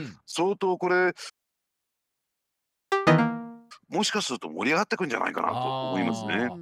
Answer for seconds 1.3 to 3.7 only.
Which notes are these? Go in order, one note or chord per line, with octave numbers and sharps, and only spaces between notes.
G4
D#3 E3 B3 D#5
A#3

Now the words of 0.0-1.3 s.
相当これ